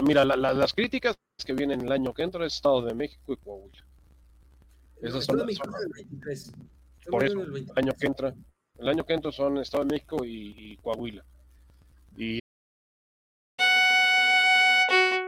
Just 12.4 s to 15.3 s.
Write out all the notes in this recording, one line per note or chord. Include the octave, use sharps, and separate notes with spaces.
F#5
F#4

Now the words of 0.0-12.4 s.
mira, las críticas que vienen el año que entra es Estado de México y Coahuila. Esas son, las Por eso, el año que entra. El año que entra son Estado de México y, Coahuila. Y